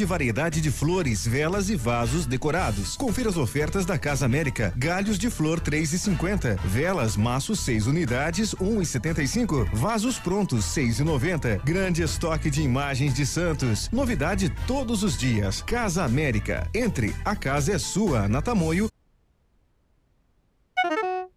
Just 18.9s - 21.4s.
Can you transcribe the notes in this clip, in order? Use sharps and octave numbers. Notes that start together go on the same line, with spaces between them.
F#5
F4
D#4
A4
F#4